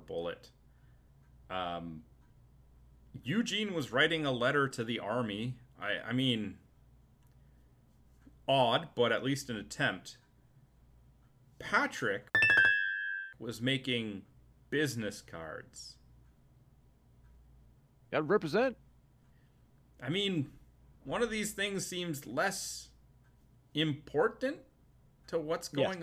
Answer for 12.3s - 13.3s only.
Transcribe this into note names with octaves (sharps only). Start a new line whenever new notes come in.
A6
E7
G#6
G6
G#6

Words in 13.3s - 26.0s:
was making business cards. Got to represent. I mean, one of these things seems less important to what's Yes. going